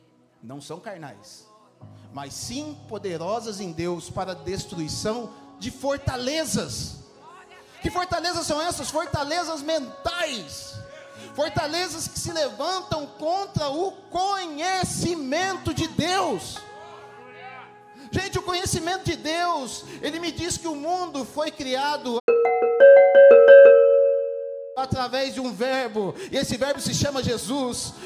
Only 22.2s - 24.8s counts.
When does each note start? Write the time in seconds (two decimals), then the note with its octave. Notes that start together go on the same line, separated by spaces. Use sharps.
22.28 A#4
22.45 F#5
22.62 A#4
22.80 C#5
22.96 F#5
23.15 C#5
23.31 A#4
23.48 C#5
23.65 A#4